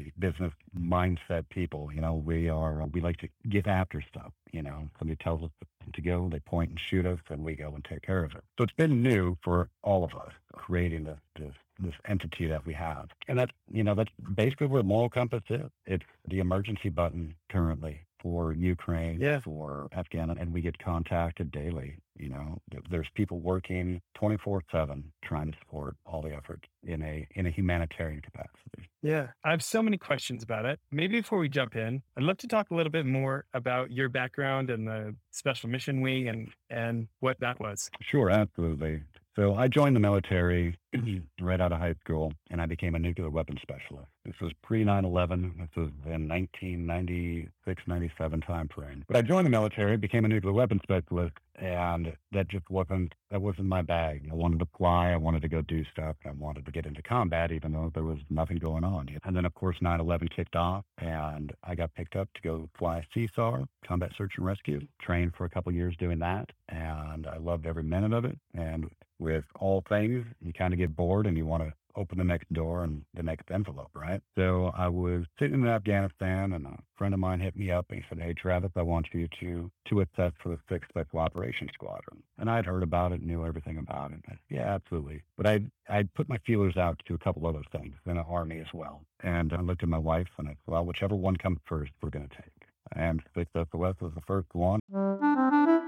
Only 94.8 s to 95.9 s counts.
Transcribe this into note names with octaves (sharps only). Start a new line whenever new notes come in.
G3
D4
C4
D4
E4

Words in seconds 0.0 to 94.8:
business mindset people. You know, we are, we like to get after stuff. You know, somebody tells us to go, they point and shoot us, and we go and take care of it. So it's been new for all of us creating this, this this entity that we have. And that's, you know, that's basically where Moral Compass is. It's the emergency button currently for Ukraine, yeah. for Afghanistan, and we get contacted daily. You know, there's people working 24/7 trying to support all the efforts in a in a humanitarian capacity. Yeah, I have so many questions about it. Maybe before we jump in, I'd love to talk a little bit more about your background and the Special Mission Wing and and what that was. Sure, absolutely. So I joined the military right out of high school and I became a nuclear weapons specialist. This was pre 9 11. This was in 1996, 97 time frame. But I joined the military, became a nuclear weapons specialist, and that just wasn't, that wasn't my bag. I wanted to fly. I wanted to go do stuff. I wanted to get into combat, even though there was nothing going on. And then, of course, 9 11 kicked off and I got picked up to go fly CSAR, Combat Search and Rescue, trained for a couple years doing that. And I loved every minute of it. And with all things, you kind of get bored and you want to open the next door and the next envelope, right? So I was sitting in Afghanistan and a friend of mine hit me up and he said, Hey Travis, I want you to to assess for the sixth special operations squadron. And I'd heard about it, knew everything about it. Said, yeah, absolutely. But I'd I'd put my feelers out to a couple other things in the army as well. And I looked at my wife and I said, Well, whichever one comes first, we're gonna take. And Sixth SOS was the first one.